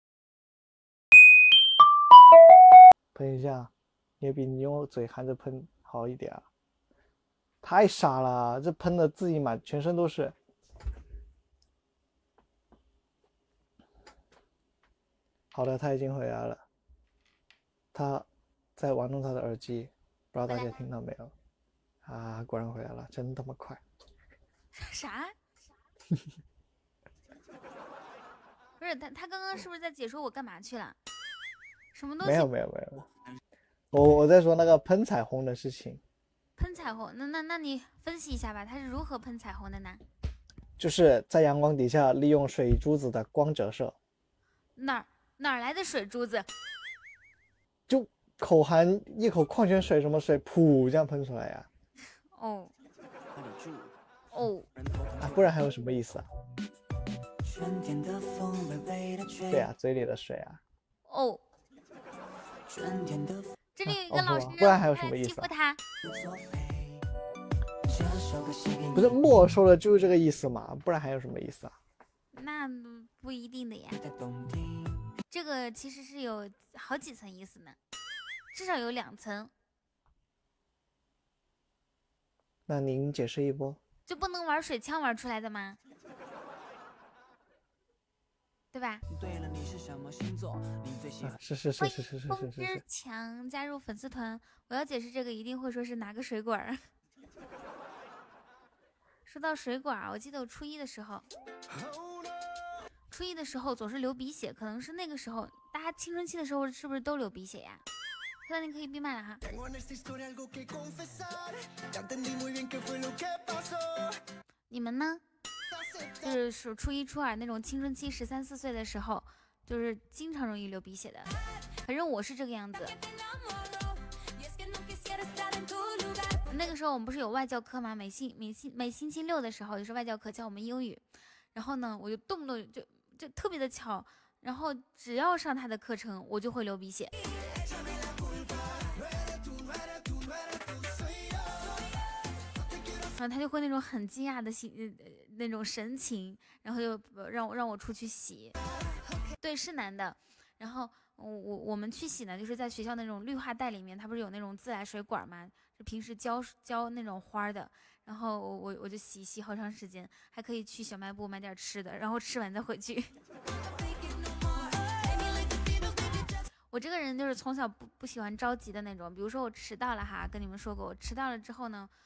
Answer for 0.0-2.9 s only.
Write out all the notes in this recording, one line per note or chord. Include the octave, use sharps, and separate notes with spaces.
D#7
G7
D6
B5
E5
F#5
F#5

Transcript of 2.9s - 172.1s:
喷一下，也比你用嘴含着喷好一点啊。太傻了，这喷的自己满全身都是。好的，他已经回来了，他在玩弄他的耳机，不知道大家听到没有？啊，果然回来了，真他妈快！啥？不是他，他刚刚是不是在解说我干嘛去了？什么东西？没有没有没有，我我在说那个喷彩虹的事情，喷彩虹？那那那你分析一下吧，他是如何喷彩虹的呢？就是在阳光底下利用水珠子的光折射，哪儿哪儿来的水珠子？就口含一口矿泉水什么水，噗这样喷出来呀、哦。哦，啊，不然还有什么意思啊？春天的风微微的吹。对啊，嘴里的水啊，哦，春天的这里有一哦个老师不然还有什么意思啊欺负他。不是莫说的就是这个意思嘛？不然还有什么意思啊？那不一定的呀。这个其实是有好几层意思呢，至少有两层，那您解释一波。就不能玩水枪玩出来的吗？对吧？对了，你是什么星座？你最喜欢啊，是是是欢是是是迎风之是是是，强加入粉丝团，我要解释这个一定会说是哪个水果儿。说到水果儿，我记得我初一的时候，初一的时候总是流鼻血，可能是那个时候大家青春期的时候是不是都流鼻血呀？那你可以闭麦了哈。你们呢？就是属初一、初二那种青春期十三四岁的时候，就是经常容易流鼻血的。反正我是这个样子。那个时候我们不是有外教课吗？每星每星每星期六的时候，也是外教课教我们英语。然后呢，我就动不动就就特别的巧，然后只要上他的课程，我就会流鼻血。然后他就会那种很惊讶的心呃那种神情，然后又让我让我出去洗。对，是男的。然后我我我们去洗呢，就是在学校那种绿化带里面，它不是有那种自来水管吗？就平时浇浇那种花的。然后我我我就洗洗好长时间，还可以去小卖部买点吃的，然后吃完再回去。我这个人就是从小不不喜欢着急的那种，比如说我迟到了哈，跟你们说过，我迟到了之后呢，